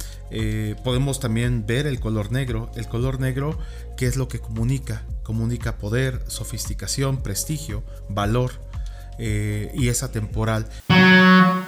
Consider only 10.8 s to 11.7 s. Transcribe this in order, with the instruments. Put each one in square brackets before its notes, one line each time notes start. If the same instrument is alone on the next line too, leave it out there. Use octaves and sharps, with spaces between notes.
[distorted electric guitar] F#3